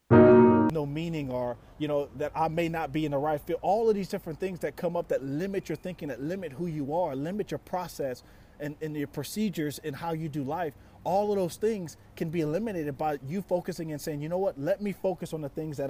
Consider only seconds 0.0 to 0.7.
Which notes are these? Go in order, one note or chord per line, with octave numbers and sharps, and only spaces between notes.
A#2 F#3 A#3 D#4